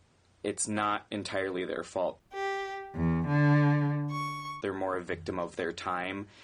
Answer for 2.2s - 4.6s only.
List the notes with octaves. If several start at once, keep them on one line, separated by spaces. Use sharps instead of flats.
G4
E2
D3
C#6